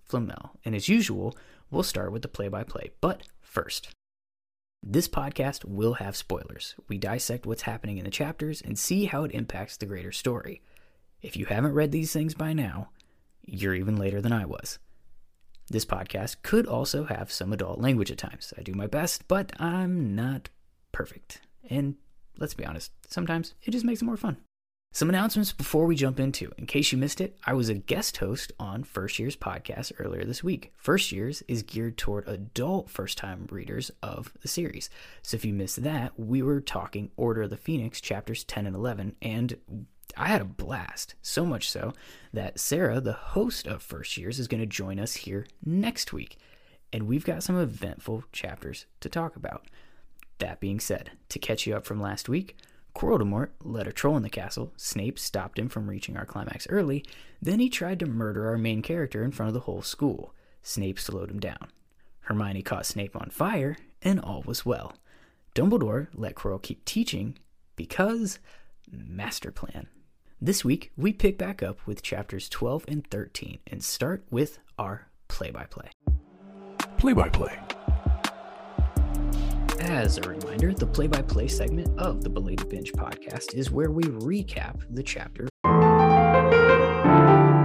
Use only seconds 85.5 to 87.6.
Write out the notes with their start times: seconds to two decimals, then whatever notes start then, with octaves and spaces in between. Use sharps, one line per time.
85.64 E2 E3 A3 C6
85.82 A5
85.99 G5
86.10 G5
86.17 F5
86.34 C5
86.52 A#4
86.69 C5
87.04 D3 F3 C4 E4 A4
87.27 G4